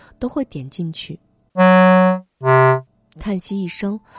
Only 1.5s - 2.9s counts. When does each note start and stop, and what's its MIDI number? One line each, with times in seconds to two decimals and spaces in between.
1.58 2.12 54
2.43 2.73 48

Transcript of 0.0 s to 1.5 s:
都会点进去，